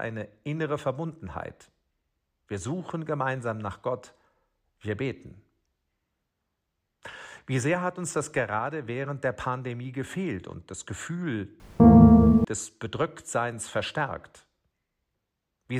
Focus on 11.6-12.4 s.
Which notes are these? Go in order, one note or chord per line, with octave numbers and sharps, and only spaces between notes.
D#2 G#2 E3 A3 A#3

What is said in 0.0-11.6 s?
eine innere Verbundenheit. Wir suchen gemeinsam nach Gott, wir beten. Wie sehr hat uns das gerade während der Pandemie gefehlt und das Gefühl